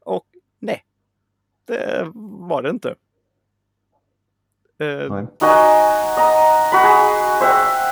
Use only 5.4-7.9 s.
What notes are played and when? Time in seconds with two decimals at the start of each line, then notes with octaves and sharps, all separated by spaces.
5.41 D#4 F#4 D#5 G#5
6.17 D#5 A#5
6.72 F#4 B5
6.84 G#4
7.40 C5 E5 F#5 G5